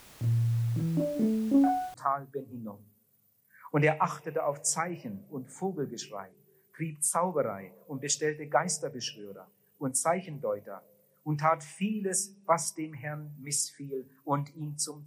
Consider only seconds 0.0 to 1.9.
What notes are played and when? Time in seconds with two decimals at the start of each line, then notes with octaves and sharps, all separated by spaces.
0.21 A#2
0.76 E3
0.97 D4
1.19 A3
1.51 C#4
1.64 F#5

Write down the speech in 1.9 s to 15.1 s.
Tal Ben Hinnom. Und er achtete auf Zeichen und Vogelgeschrei, trieb Zauberei und bestellte Geisterbeschwörer und Zeichendeuter und tat vieles, was dem Herrn missfiel und ihn zum